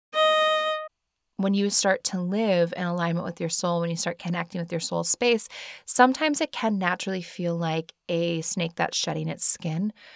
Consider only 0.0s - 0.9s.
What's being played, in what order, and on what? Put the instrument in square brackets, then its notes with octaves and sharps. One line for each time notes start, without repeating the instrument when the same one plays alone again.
[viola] D#5